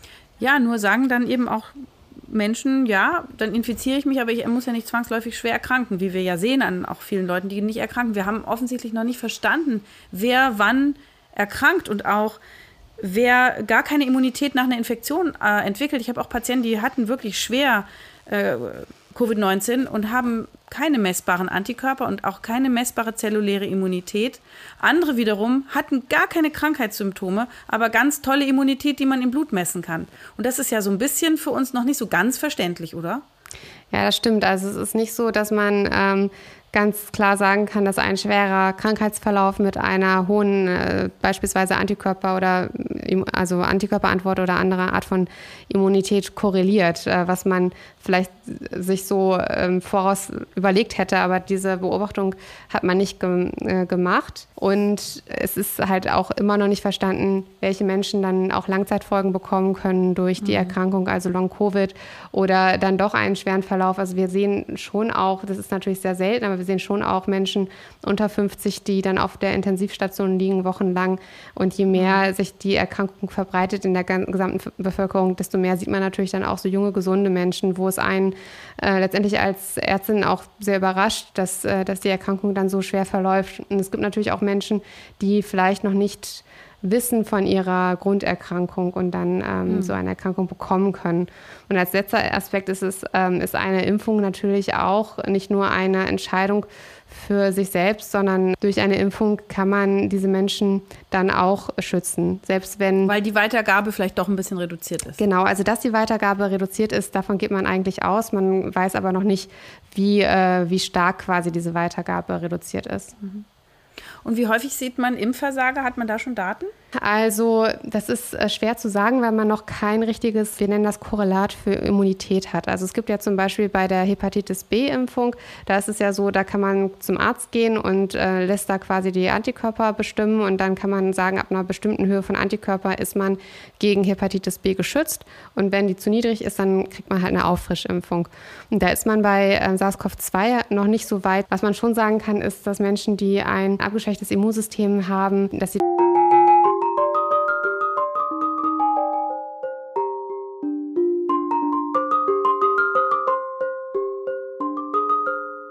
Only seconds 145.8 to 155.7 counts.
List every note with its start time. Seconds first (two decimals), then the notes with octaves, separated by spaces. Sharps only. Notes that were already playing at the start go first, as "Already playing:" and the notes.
Already playing: F4 F5 G5
145.99 F4 A#5
146.15 G#5
146.31 F4 G#5
146.48 G#5
146.64 G4 C6
146.82 A#5
146.97 D5 C6
147.15 D#6
147.31 D5 D#6
147.48 F6
147.64 G4 F6
147.81 D#6
147.97 D5 C6
148.15 D#6
148.20 D6
148.31 D#4
148.41 D#6
148.58 D6
148.63 D#4 D#6
148.80 G#5
148.96 D5 G5
149.13 G#5
149.30 C5
149.63 C5
149.96 G4 A#5
150.30 G4
150.63 D4
150.96 F4
151.29 D4 C6
151.51 A#5
151.62 D4
151.73 C6
151.95 C5 D6
152.11 D#6
152.28 G4
152.45 C6
152.62 G4 D#6
152.78 F6
152.95 C5 D#6
153.11 D6
153.27 C5 C6
153.61 C5
153.95 G4
154.27 C5
154.60 D4 C6
154.77 D6
154.94 G#4 D#6
155.10 D#6
155.26 C5 F6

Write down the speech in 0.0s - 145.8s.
Ja, nur sagen dann eben auch Menschen, ja, dann infiziere ich mich, aber ich muss ja nicht zwangsläufig schwer erkranken, wie wir ja sehen an auch vielen Leuten, die nicht erkranken. Wir haben offensichtlich noch nicht verstanden, wer wann erkrankt und auch wer gar keine Immunität nach einer Infektion äh, entwickelt. Ich habe auch Patienten, die hatten wirklich schwer äh, Covid-19 und haben keine messbaren Antikörper und auch keine messbare zelluläre Immunität. Andere wiederum hatten gar keine Krankheitssymptome, aber ganz tolle Immunität, die man im Blut messen kann. Und das ist ja so ein bisschen für uns noch nicht so ganz verständlich, oder? Ja, das stimmt. Also es ist nicht so, dass man ähm, ganz klar sagen kann, dass ein schwerer Krankheitsverlauf mit einer hohen äh, beispielsweise Antikörper oder also Antikörperantwort oder anderer Art von Immunität korreliert, äh, was man vielleicht sich so ähm, voraus überlegt hätte, aber diese Beobachtung hat man nicht ge äh, gemacht. Und es ist halt auch immer noch nicht verstanden, welche Menschen dann auch Langzeitfolgen bekommen können durch die mhm. Erkrankung, also Long-Covid oder dann doch einen schweren Verlauf. Also wir sehen schon auch, das ist natürlich sehr selten, aber wir sehen schon auch Menschen unter 50, die dann auf der Intensivstation liegen, wochenlang. Und je mehr mhm. sich die Erkrankung verbreitet in der gesamten Bevölkerung, desto mehr sieht man natürlich dann auch so junge, gesunde Menschen, wo es einen äh, letztendlich als Ärztin auch sehr überrascht, dass, äh, dass die Erkrankung dann so schwer verläuft. Und es gibt natürlich auch Menschen, die vielleicht noch nicht wissen von ihrer Grunderkrankung und dann ähm, mhm. so eine Erkrankung bekommen können. Und als letzter Aspekt ist es, ähm, ist eine Impfung natürlich auch nicht nur eine Entscheidung für sich selbst, sondern durch eine Impfung kann man diese Menschen dann auch schützen, selbst wenn. Weil die Weitergabe vielleicht doch ein bisschen reduziert ist. Genau, also dass die Weitergabe reduziert ist, davon geht man eigentlich aus. Man weiß aber noch nicht, wie, äh, wie stark quasi diese Weitergabe reduziert ist. Mhm. Und wie häufig sieht man Impfversager? Hat man da schon Daten? Also das ist äh, schwer zu sagen, weil man noch kein richtiges, wir nennen das Korrelat für Immunität hat. Also es gibt ja zum Beispiel bei der Hepatitis B-Impfung, da ist es ja so, da kann man zum Arzt gehen und äh, lässt da quasi die Antikörper bestimmen und dann kann man sagen, ab einer bestimmten Höhe von Antikörper ist man gegen Hepatitis B geschützt und wenn die zu niedrig ist, dann kriegt man halt eine Auffrischimpfung. Und da ist man bei äh, SARS-CoV-2 noch nicht so weit. Was man schon sagen kann, ist, dass Menschen, die ein abgeschwächtes Immunsystem haben, dass sie